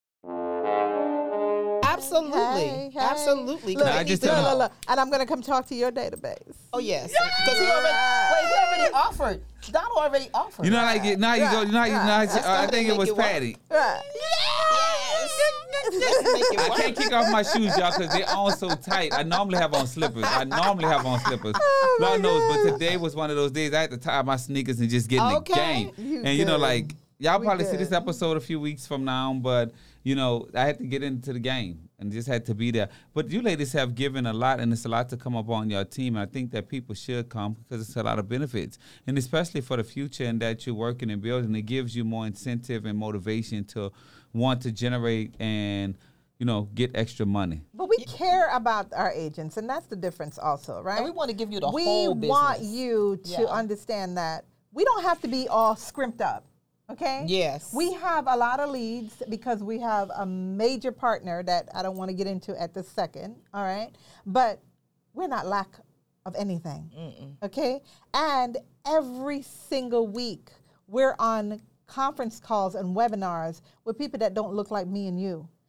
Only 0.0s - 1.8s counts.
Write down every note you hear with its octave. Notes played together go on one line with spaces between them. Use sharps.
F2
G#2
D4
G#3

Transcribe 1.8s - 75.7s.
absolutely. Hey, hey. Absolutely. 'cause Look, I just need to tell look, look, look, and I'm going to come talk to your database. Oh, yes. Because he already, wait, he already offered. Donald already offered. You know, like it- now you go. You know, you know. I, Let's go I think it was make it work. Patty. Right. Yes. Let's make it I can't kick off my shoes, y'all, because they're on so tight. I normally have on slippers. I normally have on slippers. Oh, my Lord knows, but today was one of those days I had to tie my sneakers and just get in Okay. the game. You and you know, like y'all We probably see this episode a few weeks from now, but you know, I had to get into the game and just had to be there. But you ladies have given a lot, and it's a lot to come up on your team. And I think that people should come because it's a lot of benefits, and especially for the future and that you're working and building, it gives you more incentive and motivation to want to generate and you know get extra money. But we care about our agents, and that's the difference, also, right? And we want to give you the we whole business. We want you to Yeah. understand that we don't have to be all scrimped up. Okay. Yes. We have a lot of leads because we have a major partner that I don't want to get into at this second. All right. But we're not lack of anything. Okay. And every single week we're on conference calls and webinars with people that don't look like me and you